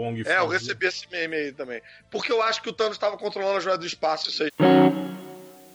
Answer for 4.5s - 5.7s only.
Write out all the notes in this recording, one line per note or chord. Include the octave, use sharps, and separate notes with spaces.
D#3 F#3 A#3 C#4 F#4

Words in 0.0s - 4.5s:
Wong É, eu fazia? recebi esse meme aí também. Porque eu acho que o Thanos estava controlando a joia do espaço e isso aí